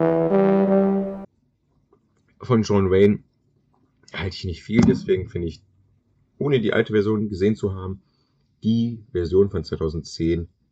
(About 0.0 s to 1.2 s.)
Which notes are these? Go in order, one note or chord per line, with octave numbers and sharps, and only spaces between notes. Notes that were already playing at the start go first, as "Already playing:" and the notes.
Already playing: E3
G3
G3